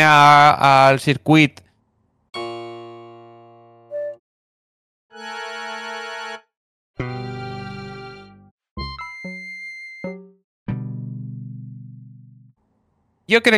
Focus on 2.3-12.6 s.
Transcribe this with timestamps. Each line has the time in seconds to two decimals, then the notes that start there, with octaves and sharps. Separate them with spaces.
2.34 A#2 C#6
3.91 D5
5.12 A3 A4 A#4 G#5 F#6
7.00 G1 B2 G4 F6
8.77 C#2 C#3 C6
8.99 B5 E6 C7
9.25 F#3
10.04 F#3 G4
10.68 B2 D3 G3